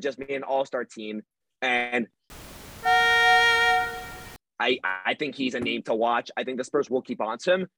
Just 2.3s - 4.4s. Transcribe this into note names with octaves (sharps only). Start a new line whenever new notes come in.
A#4 F#5